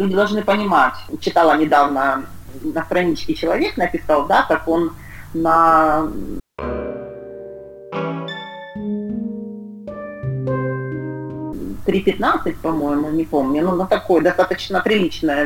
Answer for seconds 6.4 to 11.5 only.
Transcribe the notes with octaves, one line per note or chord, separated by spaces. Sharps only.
C#2 B2 G4 A#4 D5
E3 G3 C#4
C#5 A5 A6
G#3
A#3
D5
C3
C5
D#4
D#4